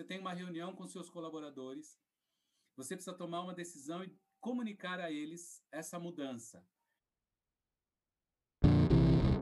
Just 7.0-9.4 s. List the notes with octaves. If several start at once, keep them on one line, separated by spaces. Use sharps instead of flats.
F2 A#2 D3
A#1 C3 E3
D#1 C2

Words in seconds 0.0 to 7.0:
tem uma reunião com seus colaboradores, você precisa tomar uma decisão e comunicar a eles essa mudança.